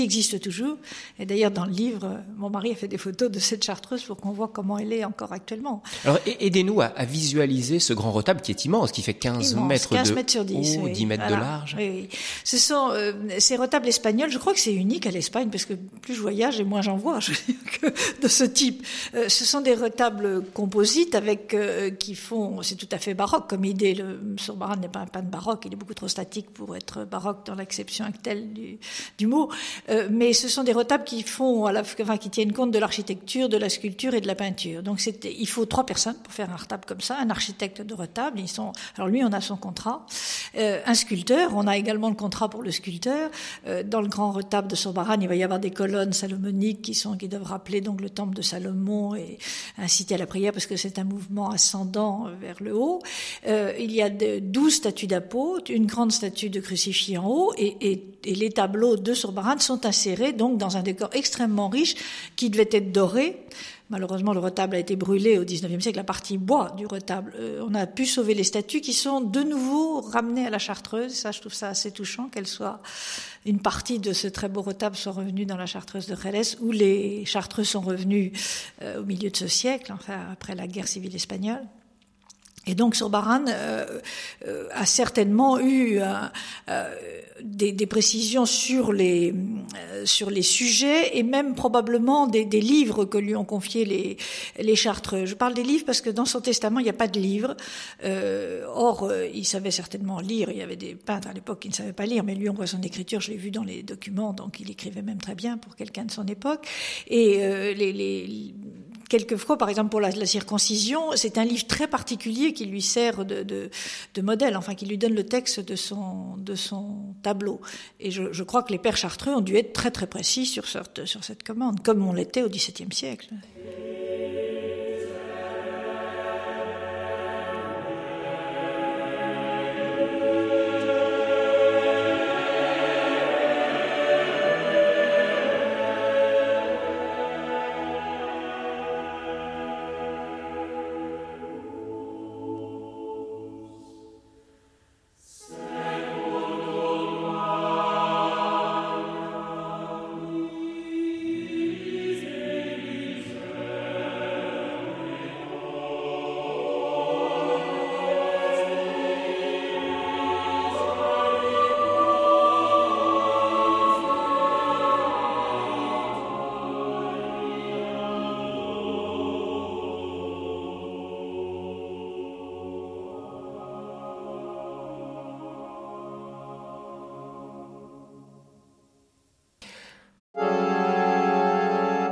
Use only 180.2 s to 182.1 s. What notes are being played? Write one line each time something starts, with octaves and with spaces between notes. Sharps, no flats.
F#3 G3 C#4 G#4 A4 F5